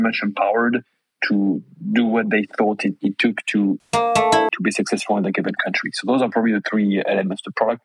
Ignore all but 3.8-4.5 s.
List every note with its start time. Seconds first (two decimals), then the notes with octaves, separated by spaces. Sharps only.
3.93 A#3
4.15 A3
4.32 E4